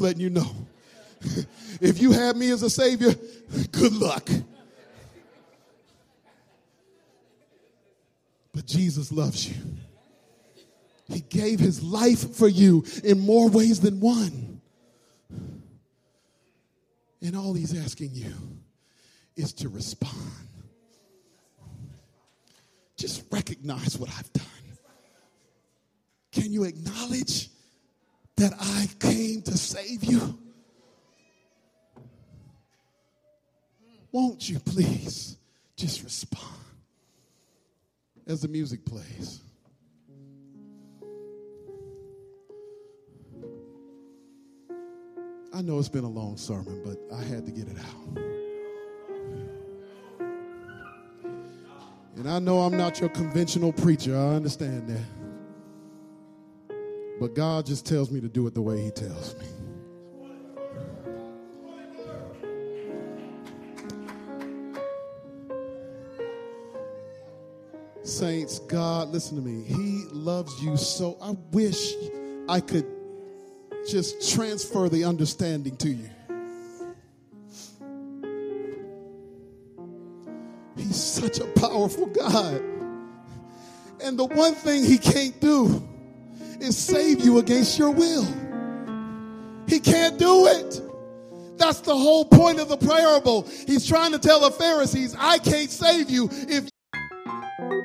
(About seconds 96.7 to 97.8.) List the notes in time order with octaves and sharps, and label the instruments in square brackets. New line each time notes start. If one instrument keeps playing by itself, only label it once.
[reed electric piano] D2 B5 [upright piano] G#6 C7
[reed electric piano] F#4 E6
[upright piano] A#2 C6
G5
[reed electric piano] F3 B3
[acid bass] G4 [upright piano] A#6